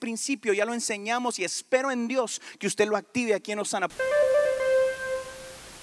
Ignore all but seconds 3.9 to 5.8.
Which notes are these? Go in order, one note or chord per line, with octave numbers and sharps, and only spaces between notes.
C5
D5
C5
D5
C5
C5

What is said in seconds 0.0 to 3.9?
principio ya lo enseñamos y espero en Dios que usted lo active aquí en Osana,